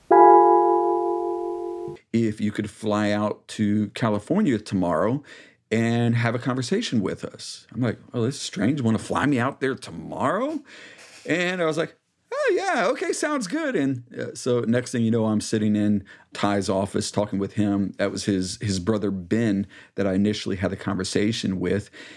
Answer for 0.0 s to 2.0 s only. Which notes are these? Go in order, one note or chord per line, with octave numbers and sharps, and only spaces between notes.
F4 G4 A4 F5 G#5 B5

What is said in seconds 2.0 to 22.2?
if you could fly out to California tomorrow and have a conversation with us. I'm like, oh, this is strange. Want to fly me out there tomorrow? And I was like, oh yeah okay sounds good. And uh, so next thing you know i'm sitting in Tai's office talking with him. That was his his brother ben that i initially had the conversation with.